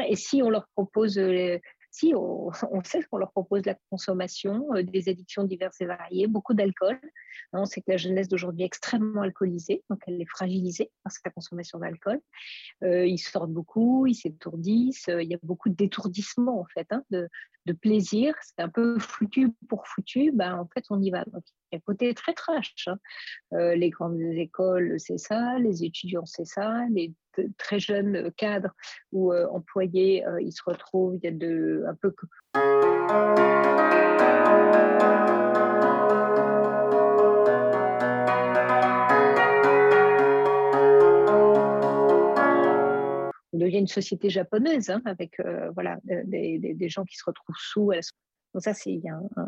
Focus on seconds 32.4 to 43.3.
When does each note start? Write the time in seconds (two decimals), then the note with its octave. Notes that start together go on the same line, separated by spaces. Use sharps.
32.54 C#3 G#4
32.82 F3
33.09 G#3
33.36 C#3 F4
33.64 C#3
33.78 D#4
33.91 F3
34.19 A#2 B3
34.45 G#3
34.73 A#2
35.00 G#3 B3
35.27 A#2
35.55 G#3
35.82 C#3 B3
36.09 G#3
36.36 C#3
36.64 G#3
36.91 C#3
37.18 G#3
37.46 B2
37.73 F#3
38.00 B2
38.27 F#3 B3
38.55 B2
38.69 B3
38.82 F#3
39.09 C#3 G#4
39.36 F#3 A#4
39.63 C#3 B4
39.91 F#3 A#4
40.19 C#3
40.45 F#3
40.73 C#3 G#4
41.00 F3
41.27 G#3
41.55 C#3
41.82 C#3
42.09 F3
42.36 A#2 C#4
42.64 F#3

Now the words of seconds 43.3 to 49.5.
devient une société japonaise hein, avec euh, voilà des, des, gens qui se retrouvent sous. Donc ça, c'est un,